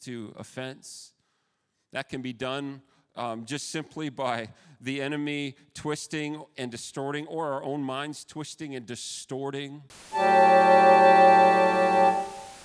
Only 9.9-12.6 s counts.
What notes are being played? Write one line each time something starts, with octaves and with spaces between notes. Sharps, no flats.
A2 F#3 G3 G4 A5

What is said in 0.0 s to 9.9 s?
to offense. That can be done um, just simply by the enemy twisting and distorting, or our own minds twisting and distorting